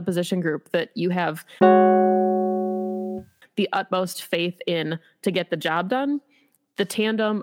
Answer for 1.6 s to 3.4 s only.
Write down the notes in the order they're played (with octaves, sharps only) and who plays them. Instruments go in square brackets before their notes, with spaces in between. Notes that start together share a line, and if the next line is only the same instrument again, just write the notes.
[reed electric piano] G#3 F#4 C#5 F#5